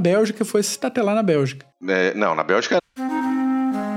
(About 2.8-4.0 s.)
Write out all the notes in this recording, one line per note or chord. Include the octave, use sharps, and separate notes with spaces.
C4
D#4
C4
G#3